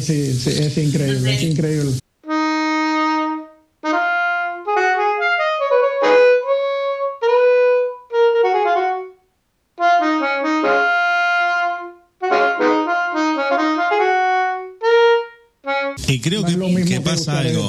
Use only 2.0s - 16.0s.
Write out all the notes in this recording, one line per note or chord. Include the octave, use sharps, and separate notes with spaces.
D#4
D#4
F4
G#4
F#4
G#4
F5
D#5
C#5
B4
C#5
D#4 G#4 B4
C#5
A#4
B4
A#4
A#4
F#4
G#4
F4
F#4
F4
D#4
C#4
D#4
G#3 C#4 F4
F#4
G#3 C#4 F4
G#3 B3 D#4
F4
D#4
C#4
F4
D#4
F4
G#4
F#4
A#4
C#4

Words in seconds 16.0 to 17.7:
Y creo No que, es lo mismo que que pasa algo.